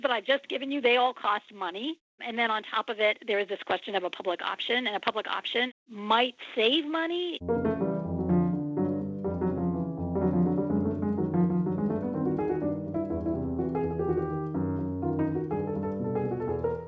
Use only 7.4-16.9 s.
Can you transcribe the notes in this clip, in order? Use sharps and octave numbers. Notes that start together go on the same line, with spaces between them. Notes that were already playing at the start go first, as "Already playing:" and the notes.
Already playing: F2
A#3
C#3
A3
E3 G3
F2
F#3
D3 F3
D3
G2 F#3
G2
F2 G3
F#3
C#3
F3
E3
F2
G3
D3 F#3
F3
D3 F#3
G3
F#2 G#3
A3
F#2
G#3
D#3 F#3
F3
D#3
F3
G2 F#3
G#3
G2 A3
B3
D#3 C4
F#4
D#3 G#4
F#4
G2 D4
G2
E4
E2 E4
E4
C3
E3 F#4
G#4
E2
G#4
G4
D#3 F#4
G4
D#3
F#2
F#2
D#3 F4
D#4
D#3
F#4
G2 G#4
A4
G2
A4
B2 A4
G#4
B2
F#4
A4
E2 G#4
A#4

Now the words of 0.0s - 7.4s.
that I've just given you, they all cost money. And then on top of it, there is this question of a public option. And a public option might save money,